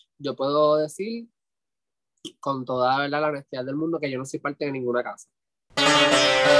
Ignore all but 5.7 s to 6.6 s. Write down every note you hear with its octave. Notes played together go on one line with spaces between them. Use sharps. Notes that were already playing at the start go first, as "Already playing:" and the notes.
C#3 C#4
D3 D4
C#3 C#4
C3 C4
C#3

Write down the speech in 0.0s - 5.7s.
Yo puedo decir con toda la honestidad del mundo que yo no soy parte de ninguna casa.